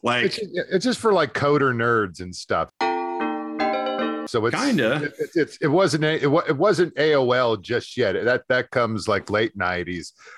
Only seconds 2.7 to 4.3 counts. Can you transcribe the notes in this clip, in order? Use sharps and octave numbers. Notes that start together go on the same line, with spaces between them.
C4 F4 A4 G5 A#5
A#3 D#4 A4
A#3 D4 G4 D#5 G5
C5
C5
A#3 D#4 A4 C5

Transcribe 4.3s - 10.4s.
So it's Kinda. It, it's it's it wasn't a, it, it wasn't AOL just yet. That that comes like late nineties,